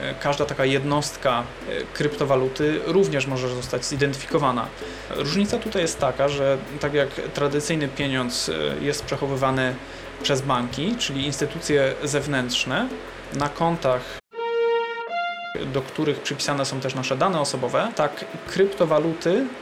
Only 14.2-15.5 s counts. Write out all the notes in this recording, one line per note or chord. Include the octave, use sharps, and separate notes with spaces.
A#4
F5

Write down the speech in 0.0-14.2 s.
każda taka jednostka e, kryptowaluty również może zostać zidentyfikowana. Różnica tutaj jest taka, że tak jak tradycyjny pieniądz e, jest przechowywany przez banki, czyli instytucje zewnętrzne, na kontach,